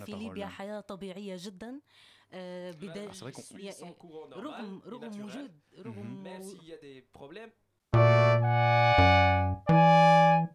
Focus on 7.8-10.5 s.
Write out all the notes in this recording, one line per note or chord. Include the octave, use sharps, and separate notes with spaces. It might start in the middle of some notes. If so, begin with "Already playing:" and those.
A#2 A3 F#4 D5
D5 F#5 G#5
F#2
E3 D5 G#5